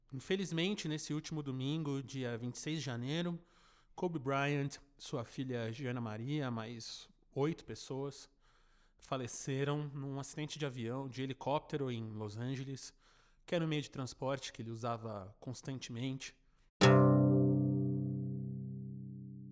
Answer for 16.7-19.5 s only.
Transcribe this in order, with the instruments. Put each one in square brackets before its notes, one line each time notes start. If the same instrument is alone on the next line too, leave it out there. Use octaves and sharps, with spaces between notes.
[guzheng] G2 C3